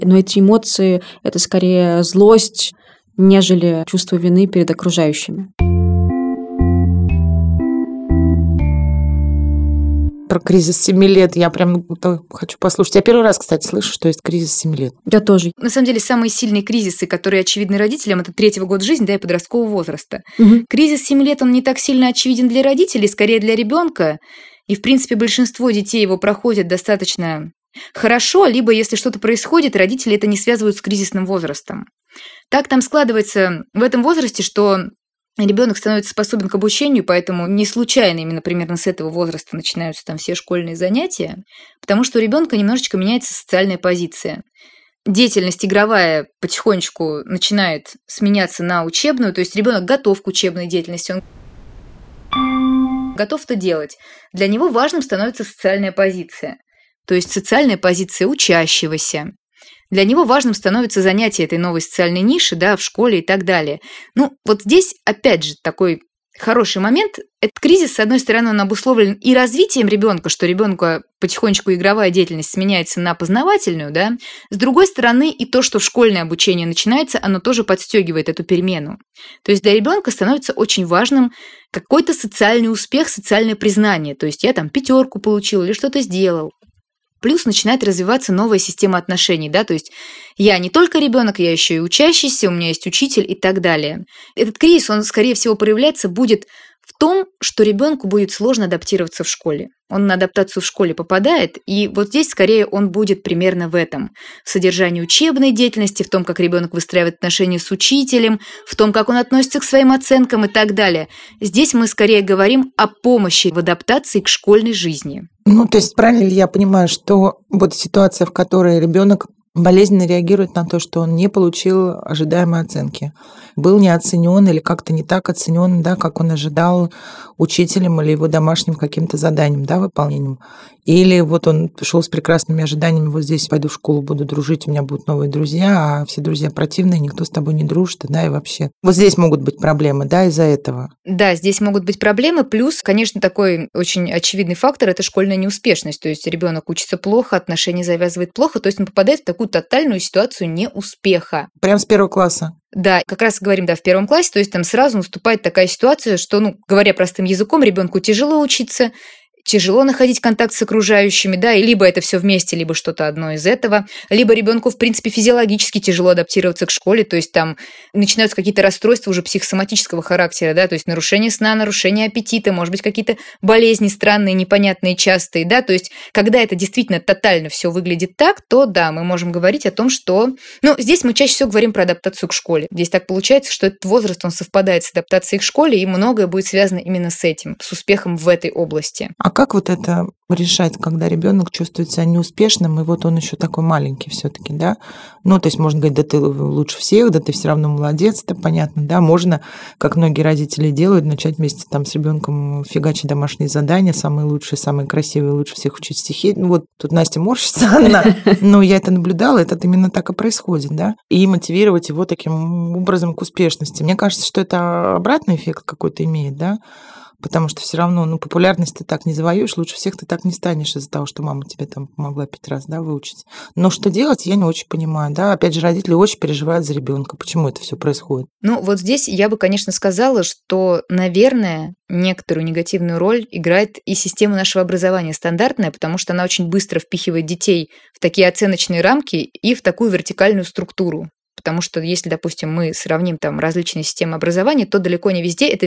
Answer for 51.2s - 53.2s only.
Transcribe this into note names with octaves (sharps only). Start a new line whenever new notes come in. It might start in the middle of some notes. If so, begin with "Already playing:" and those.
C4 D6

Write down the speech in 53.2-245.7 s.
готов это делать. Для него важным становится социальная позиция, то есть социальная позиция учащегося. Для него важным становится занятие этой новой социальной ниши, да, в школе и так далее. Ну, вот здесь, опять же, такой хороший момент. Этот кризис, с одной стороны, он обусловлен и развитием ребенка, что ребенка потихонечку игровая деятельность сменяется на познавательную, да. С другой стороны, и то, что школьное обучение начинается, оно тоже подстегивает эту перемену. То есть для ребенка становится очень важным какой-то социальный успех, социальное признание. То есть я там пятерку получил или что-то сделал. Плюс начинает развиваться новая система отношений, да, то есть я не только ребенок, я еще и учащийся, у меня есть учитель и так далее. Этот кризис, он, скорее всего, проявляться будет в том, что ребенку будет сложно адаптироваться в школе. Он на адаптацию в школе попадает, и вот здесь скорее он будет примерно в этом. В содержании учебной деятельности, в том, как ребенок выстраивает отношения с учителем, в том, как он относится к своим оценкам и так далее. Здесь мы скорее говорим о помощи в адаптации к школьной жизни. Ну, то есть правильно ли я понимаю, что вот ситуация, в которой ребенок болезненно реагирует на то, что он не получил ожидаемой оценки, был не оценен или как-то не так оценен, да, как он ожидал учителем или его домашним каким-то заданием, да, выполнением. Или вот он шел с прекрасными ожиданиями, вот здесь пойду в школу, буду дружить, у меня будут новые друзья, а все друзья противные, никто с тобой не дружит, да, и вообще. Вот здесь могут быть проблемы, да, из-за этого. Да, здесь могут быть проблемы, плюс, конечно, такой очень очевидный фактор– это школьная неуспешность. То есть ребенок учится плохо, отношения завязывает плохо, то есть он попадает в такую тотальную ситуацию неуспеха. Прям с первого класса. Да, как раз говорим, да, в первом классе, то есть там сразу наступает такая ситуация, что, ну, говоря простым языком, ребенку тяжело учиться, тяжело находить контакт с окружающими, да, и либо это все вместе, либо что-то одно из этого, либо ребенку, в принципе, физиологически тяжело адаптироваться к школе, то есть там начинаются какие-то расстройства уже психосоматического характера, да, то есть нарушение сна, нарушение аппетита, может быть, какие-то болезни странные, непонятные, частые, да, то есть когда это действительно тотально все выглядит так, то да, мы можем говорить о том, что... Ну, здесь мы чаще всего говорим про адаптацию к школе. Здесь так получается, что этот возраст, он совпадает с адаптацией к школе, и многое будет связано именно с этим, с успехом в этой области. А как вот это решать, когда ребенок чувствует себя неуспешным, и вот он еще такой маленький все-таки, да? Ну, то есть можно говорить, да ты лучше всех, да ты все равно молодец, это понятно, да? Можно, как многие родители делают, начать вместе там с ребенком фигачить домашние задания, самые лучшие, самые красивые, лучше всех учить стихи. Ну, вот тут Настя морщится, она, но я это наблюдала, это именно так и происходит, да? И мотивировать его таким образом к успешности. Мне кажется, что это обратный эффект какой-то имеет, да? Потому что все равно, ну, популярность ты так не завоюешь, лучше всех ты так не станешь из-за того, что мама тебе там помогла пять раз, да, выучить. Но что делать, я не очень понимаю, да. Опять же, родители очень переживают за ребенка. Почему это все происходит? Ну, вот здесь я бы, конечно, сказала, что, наверное, некоторую негативную роль играет и система нашего образования стандартная, потому что она очень быстро впихивает детей в такие оценочные рамки и в такую вертикальную структуру. Потому что если, допустим, мы сравним там различные системы образования, то далеко не везде это